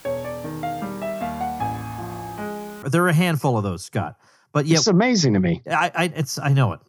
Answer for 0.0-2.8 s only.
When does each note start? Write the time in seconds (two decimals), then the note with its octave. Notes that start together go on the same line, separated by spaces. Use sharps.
0.05 E1 C#5
0.24 D5
0.44 D#3
0.63 F5
0.82 G3
1.02 E5
1.21 D#2 F5
1.41 F#5
1.60 A1 G#5
1.98 F3
2.38 G#3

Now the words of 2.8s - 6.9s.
there are a handful of those, Scott. But yet, it's amazing to me. I, I it's I know it.